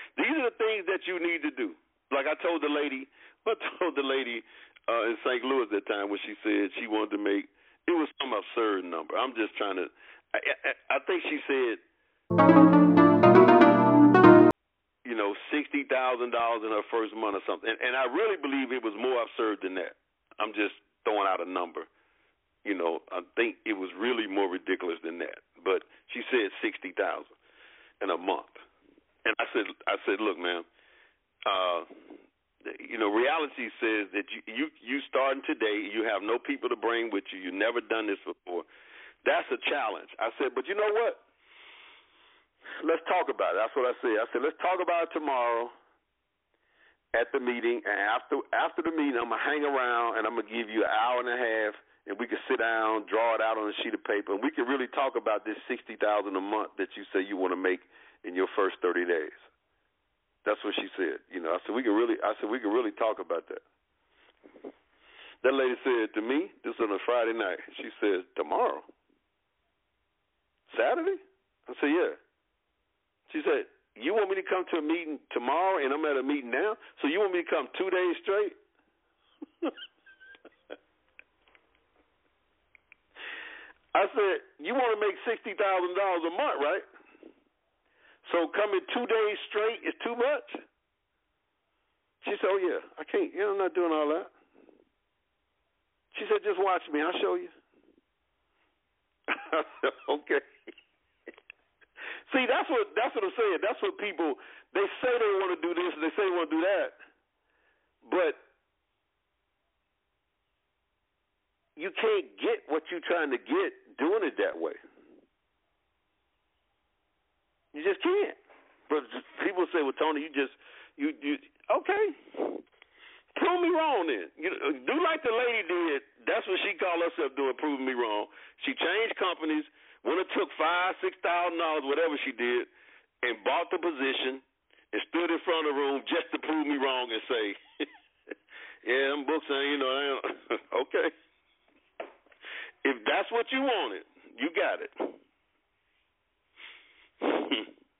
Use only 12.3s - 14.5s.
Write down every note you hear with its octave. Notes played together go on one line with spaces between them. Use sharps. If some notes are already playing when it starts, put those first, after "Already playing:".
Already playing: A2 F3 A3
C#4 D#4
E4
C#4 D#4
D4
D4 E4
B2 G3 A#3 D#4 F4
E4 F#4
D#4 F4
D4 E4
F#4
A#2 G3 A#3 D#4 F4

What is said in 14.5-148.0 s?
you know, sixty thousand dollars in her first month or something, and, and I really believe it was more absurd than that. I'm just throwing out a number. You know, I think it was really more ridiculous than that. But she said sixty thousand in a month, and I said, I said, look, man, uh, you know, reality says that you you you starting today. You have no people to bring with you. You've never done this before. That's a challenge. I said, but you know what? Let's talk about it. That's what I said. I said, let's talk about it tomorrow at the meeting. And after after the meeting, I'm gonna hang around and I'm gonna give you an hour and a half, and we could sit down, draw it out on a sheet of paper, and we could really talk about this sixty thousand a month that you say you want to make in your first thirty days. That's what she said. You know, I said we can really. I said we can really talk about that. That lady said to me, this was on a Friday night. She said tomorrow. Saturday? I said, yeah. She said, you want me to come to a meeting tomorrow and I'm at a meeting now? So you want me to come two days straight? I said, you want to make $60,000 a month, right? So coming two days straight is too much? She said, oh, yeah, I can't. Know, I'm not doing all that. She said, just watch me. I'll show you. Okay. See, that's what that's what I'm saying. That's what people they say they want to do this and they say they want to do that, but you can't get what you're trying to get doing it that way. You just can't. But people say, "Well, Tony, you just you you okay." Prove me wrong then. You do like the lady did. That's what she called herself doing, proving me wrong. She changed companies would have took five, six thousand dollars, whatever she did, and bought the position and stood in front of the room just to prove me wrong and say, "Yeah, them books ain't you know, okay." If that's what you wanted, you got it.